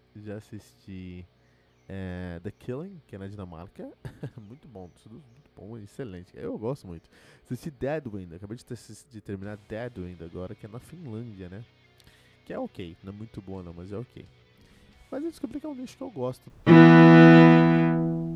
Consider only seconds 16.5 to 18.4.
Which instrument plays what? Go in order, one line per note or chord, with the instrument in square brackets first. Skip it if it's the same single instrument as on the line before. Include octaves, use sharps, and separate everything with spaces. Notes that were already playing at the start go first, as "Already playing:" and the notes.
[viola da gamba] E3 B3